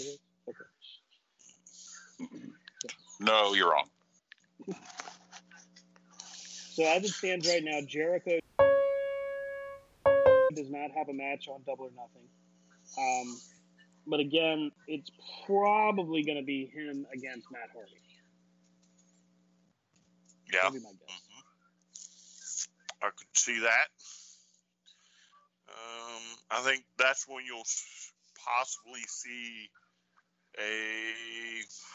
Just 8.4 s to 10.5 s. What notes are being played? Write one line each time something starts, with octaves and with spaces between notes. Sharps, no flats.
C#5
C#5
C5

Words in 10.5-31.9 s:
does not have a match on Double or Nothing. Um, but again, it's probably going to be him against Matt Hardy. Yeah, That'd be my guess. I could see that. Um, I think that's when you'll possibly see a